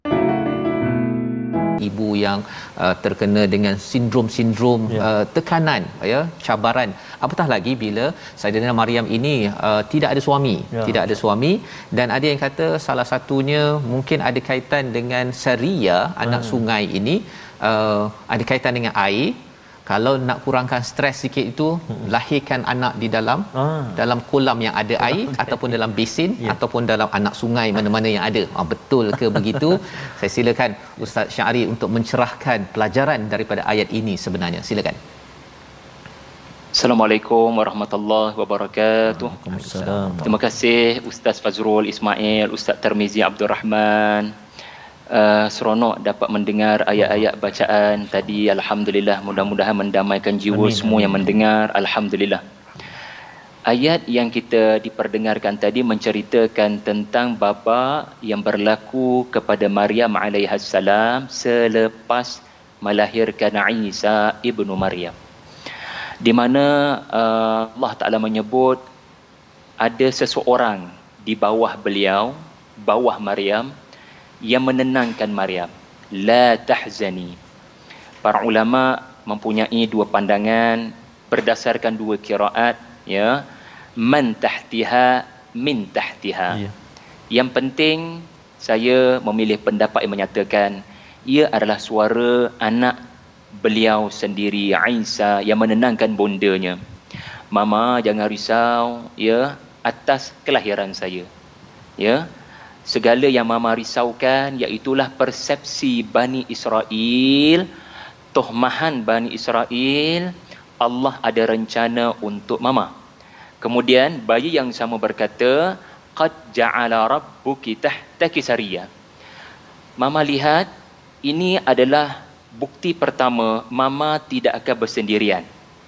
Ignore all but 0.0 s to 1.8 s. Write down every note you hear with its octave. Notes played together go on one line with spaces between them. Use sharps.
D4
C#3 F#3 A3 E4
F#4
D4
E4
B2 A3
E3 G#3 E4